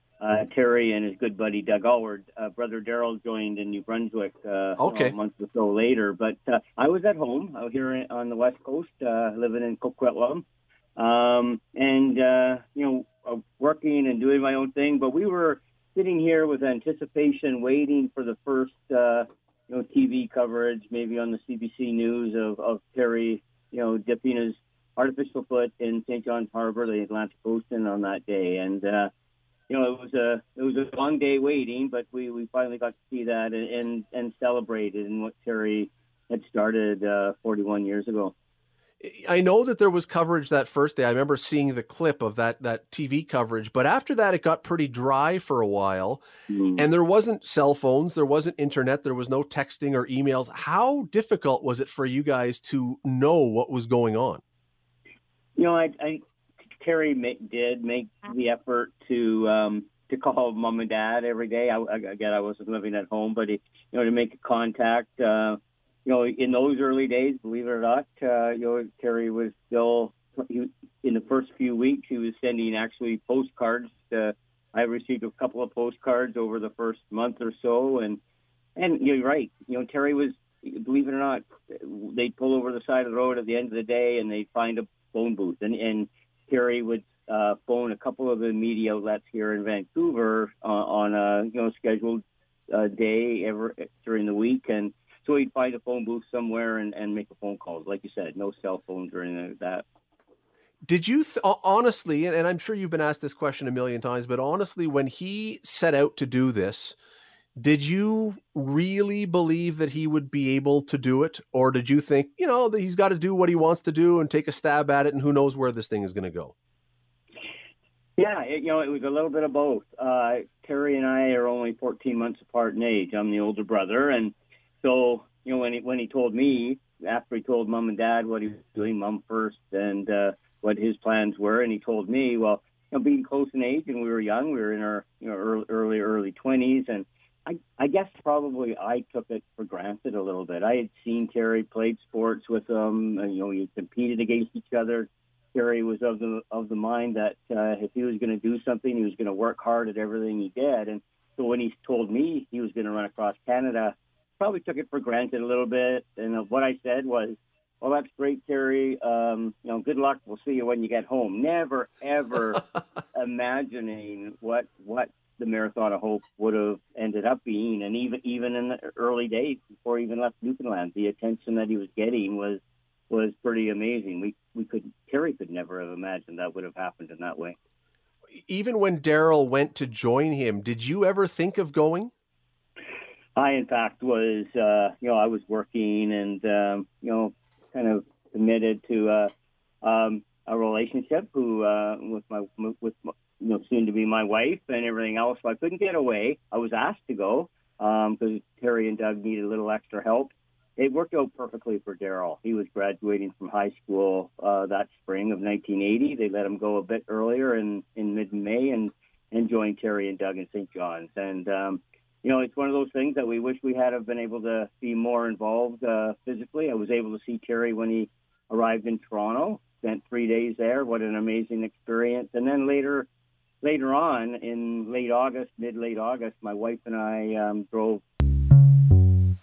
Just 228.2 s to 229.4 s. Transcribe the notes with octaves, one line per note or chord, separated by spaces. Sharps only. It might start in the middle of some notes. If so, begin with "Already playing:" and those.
Already playing: C#2
C#3
F#2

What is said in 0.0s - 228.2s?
uh, Terry and his good buddy Doug Alward. Uh, Brother Daryl joined in New Brunswick uh, okay. a month or so later. But uh, I was at home out here on the west coast, uh, living in Coquitlam, um, and uh, you know, uh, working and doing my own thing. But we were sitting here with anticipation, waiting for the first uh, you know TV coverage, maybe on the CBC News of, of Terry, you know, dipping his artificial foot in St. John's Harbor, the Atlantic Ocean, on that day, and. Uh, you know, it was a it was a long day waiting, but we, we finally got to see that and and, and celebrate it and what Terry had started uh, 41 years ago. I know that there was coverage that first day. I remember seeing the clip of that that TV coverage, but after that it got pretty dry for a while. Mm-hmm. And there wasn't cell phones, there wasn't internet, there was no texting or emails. How difficult was it for you guys to know what was going on? You know, I, I Terry make, did make the effort to um, to call mom and dad every day. I, again, I wasn't living at home, but he, you know, to make a contact. Uh, you know, in those early days, believe it or not, uh, you know, Terry was still he, in the first few weeks. He was sending actually postcards. To, I received a couple of postcards over the first month or so, and and you're right. You know, Terry was believe it or not, they'd pull over the side of the road at the end of the day and they'd find a phone booth, and and Terry would uh, phone a couple of the media outlets here in Vancouver uh, on a you know scheduled uh, day ever during the week, and so he'd find a phone booth somewhere and, and make a phone call. Like you said, no cell phones or anything like that. Did you th- honestly, and I'm sure you've been asked this question a million times, but honestly, when he set out to do this, did you really believe that he would be able to do it? Or did you think, you know, that he's got to do what he wants to do and take a stab at it and who knows where this thing is going to go? Yeah, it, you know, it was a little bit of both. Uh, Terry and I are only 14 months apart in age. I'm the older brother. And so, you know, when he, when he told me, after he told mom and dad what he was doing, mom first, and uh, what his plans were, and he told me, well, you know, being close in age and we were young, we were in our, you know, early, early, early 20s, and I, I guess probably I took it for granted a little bit. I had seen Terry played sports with him, and, you know, you competed against each other. Terry was of the of the mind that uh, if he was going to do something, he was going to work hard at everything he did. And so when he told me he was going to run across Canada, probably took it for granted a little bit. And what I said was, "Well, that's great, Terry. Um, you know, good luck. We'll see you when you get home." Never ever imagining what what the Marathon of Hope would have ended up being. And even even in the early days before he even left Newfoundland, the attention that he was getting was was pretty amazing. We we could Terry could never have imagined that would have happened in that way. Even when Daryl went to join him, did you ever think of going? I, in fact, was uh, you know I was working and um, you know kind of committed to uh, um, a relationship who uh, with my with my, you know soon to be my wife and everything else. So I couldn't get away. I was asked to go because um, Terry and Doug needed a little extra help it worked out perfectly for Daryl. He was graduating from high school uh, that spring of 1980. They let him go a bit earlier in in mid May and and joined Terry and Doug in St. John's. And um, you know, it's one of those things that we wish we had have been able to be more involved uh, physically. I was able to see Terry when he arrived in Toronto. Spent three days there. What an amazing experience! And then later, later on in late August, mid late August, my wife and I um, drove